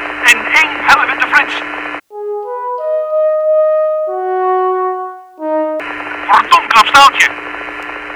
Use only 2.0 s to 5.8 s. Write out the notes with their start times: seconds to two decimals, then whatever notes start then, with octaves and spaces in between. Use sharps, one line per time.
2.12 G#4
2.45 B4
2.79 D#5
3.12 D#5
3.43 D#5
4.10 F#4
5.40 D#4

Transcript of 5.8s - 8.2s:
Verdomd knap staaltje.